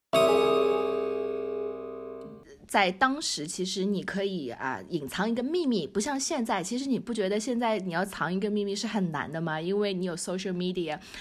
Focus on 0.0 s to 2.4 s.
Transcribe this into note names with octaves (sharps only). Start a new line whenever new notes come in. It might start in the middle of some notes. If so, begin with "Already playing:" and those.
C2 C#5 E5 D#6
G#4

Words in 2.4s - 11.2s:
在当时其实你可以啊、隐藏一个秘密，不像现在，其实你不觉得现在你要藏一个秘密是很难的吗？因为你有 social media，